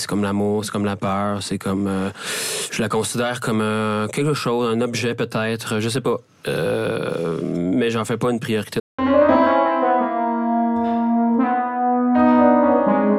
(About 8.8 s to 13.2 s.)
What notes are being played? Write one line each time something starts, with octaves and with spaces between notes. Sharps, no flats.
C4
C#4
D4
D#4
C4 E4
C4
C#4
C4
B3
A#3
C4
B3
D#4
D4
C#4
G#3 C4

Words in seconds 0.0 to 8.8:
c'est comme l'amour, c'est comme la peur, c'est comme euh, je la considère comme quelque chose, un objet peut-être, je sais pas. Euh, mais j'en fais pas une priorité